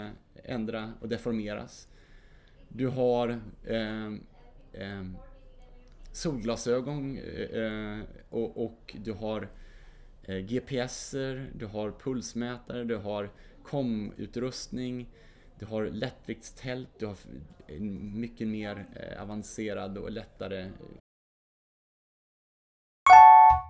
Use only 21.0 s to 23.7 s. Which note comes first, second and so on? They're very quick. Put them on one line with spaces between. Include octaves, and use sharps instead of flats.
C#6 F#5 A5